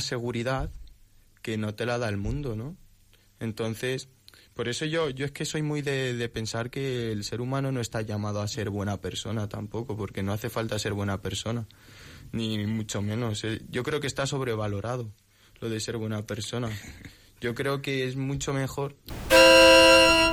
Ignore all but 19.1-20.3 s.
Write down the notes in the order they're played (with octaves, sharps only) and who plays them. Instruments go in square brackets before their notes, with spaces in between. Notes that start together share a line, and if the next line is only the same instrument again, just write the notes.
[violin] E4 F6 [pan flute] C5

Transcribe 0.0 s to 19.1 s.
seguridad que no te la da el mundo, ¿no? Entonces, Por eso yo, yo es que soy muy de, de pensar que el ser humano no está llamado a ser buena persona tampoco, porque no hace falta ser buena persona, ni mucho menos. Eh, Yo creo que está sobrevalorado lo de ser buena persona. Yo creo que es mucho mejor